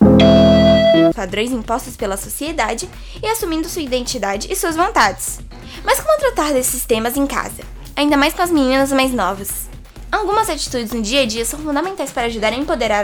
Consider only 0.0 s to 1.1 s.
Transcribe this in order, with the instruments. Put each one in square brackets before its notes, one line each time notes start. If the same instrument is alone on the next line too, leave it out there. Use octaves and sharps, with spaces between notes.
[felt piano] E1 C4
[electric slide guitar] E5
[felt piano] E3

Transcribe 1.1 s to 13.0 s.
padrões impostos pela sociedade e assumindo sua identidade e suas vontades. Mas como tratar desses temas em casa? Ainda mais com as meninas mais novas. Algumas atitudes no dia a dia são fundamentais para ajudar a empoderar